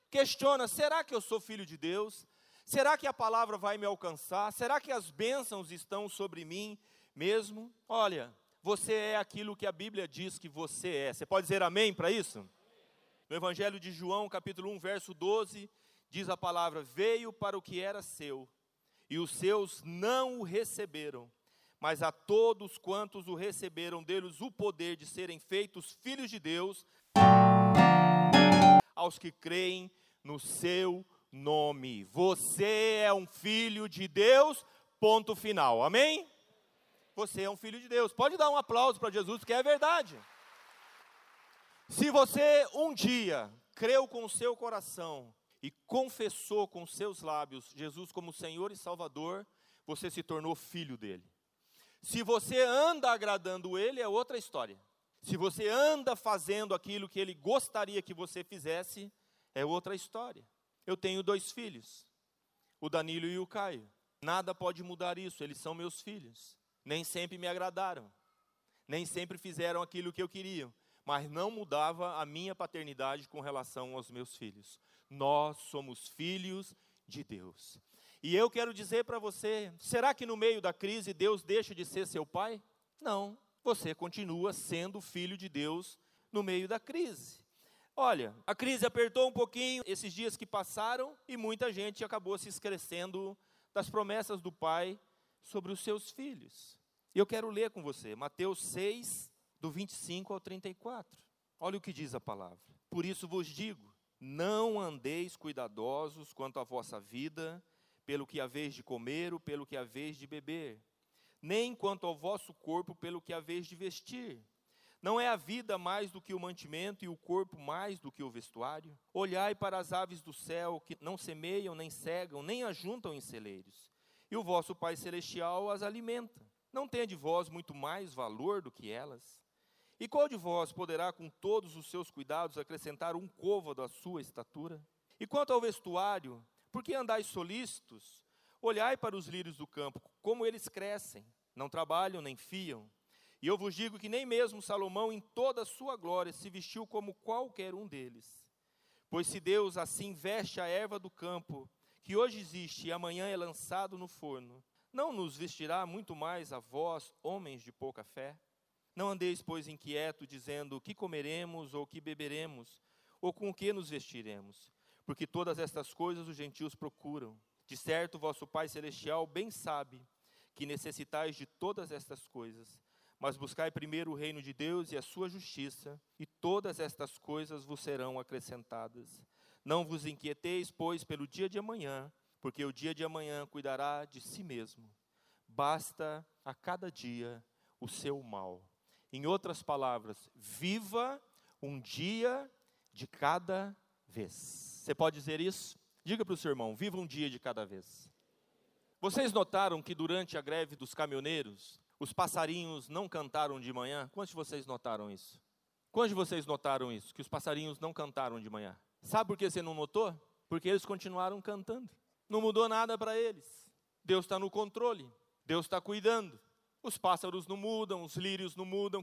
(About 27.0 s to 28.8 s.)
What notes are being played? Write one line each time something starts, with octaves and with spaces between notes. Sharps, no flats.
A#2 F#3 A3 G5
D3 F3 A#3
C#3 F#3 A#3 D4 G#5
G#5
G5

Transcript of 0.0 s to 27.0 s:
Questiona: será que eu sou filho de Deus? Será que a palavra vai me alcançar? Será que as bênçãos estão sobre mim mesmo? Olha, você é aquilo que a Bíblia diz que você é. Você pode dizer amém para isso? No Evangelho de João, capítulo 1, verso 12, diz a palavra: Veio para o que era seu e os seus não o receberam. Mas a todos quantos o receberam, deles o poder de serem feitos filhos de Deus,